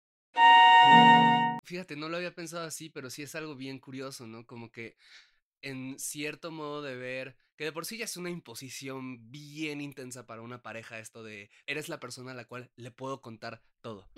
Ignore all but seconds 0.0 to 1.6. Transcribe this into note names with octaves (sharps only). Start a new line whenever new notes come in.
F#5 A#5
C#3 E3 A#3